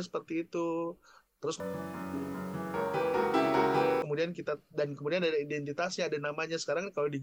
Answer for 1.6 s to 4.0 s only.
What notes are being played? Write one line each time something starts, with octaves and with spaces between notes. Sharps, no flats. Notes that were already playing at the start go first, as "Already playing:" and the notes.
Already playing: F#2 B4 D5
E3
F#2
C#3
F#2
E3
C#2 A#4 C#5
E3 G4 B4
C#2 F#4 A#4
C#3 E4 G4
C#2 F#4 A#4
E3 G4 B4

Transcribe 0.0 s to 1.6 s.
seperti itu terus